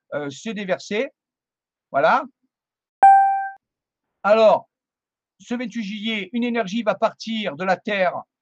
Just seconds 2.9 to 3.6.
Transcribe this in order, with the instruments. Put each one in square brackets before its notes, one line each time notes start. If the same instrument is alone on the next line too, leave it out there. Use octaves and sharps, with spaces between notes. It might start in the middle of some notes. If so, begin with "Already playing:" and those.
[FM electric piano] G5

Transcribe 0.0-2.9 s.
euh, se déverser. Voilà.